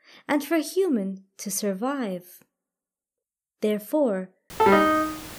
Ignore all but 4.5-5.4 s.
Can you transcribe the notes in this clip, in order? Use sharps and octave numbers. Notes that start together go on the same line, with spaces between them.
A4
G3
D#4